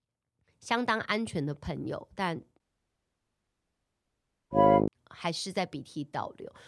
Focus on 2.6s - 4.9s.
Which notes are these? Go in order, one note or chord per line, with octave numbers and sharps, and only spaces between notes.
G#1 C#5 F5 B5